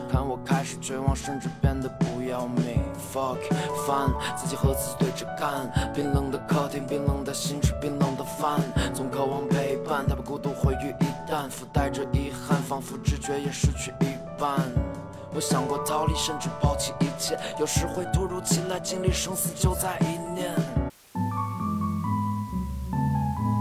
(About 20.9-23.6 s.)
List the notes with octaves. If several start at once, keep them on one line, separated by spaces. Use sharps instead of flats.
G#2 F#3 B3 A5
D6
C#6
F#2 E3 G#3 D6
C#6
G#2 G#3 B3 B5
C#2 B2 F#3
E2 C#3 G#3 B3 A5
G#5
A2 G#3 B3 B5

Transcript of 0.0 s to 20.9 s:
看我开始绝望，甚至变得不要命。Fuck fun，自己和自己对着干，冰冷的客厅，冰冷的心，吃冰冷的饭，总渴望陪伴，他把。孤独毁于一旦，附带着遗憾，仿佛知觉也失去一半。我想过逃离，甚至抛弃一切，有时会突如其来，经历生死就在一念。